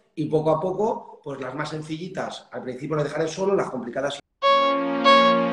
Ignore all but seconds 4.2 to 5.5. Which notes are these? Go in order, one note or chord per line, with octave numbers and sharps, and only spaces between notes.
F3 A#3 C#4 C#5
C#5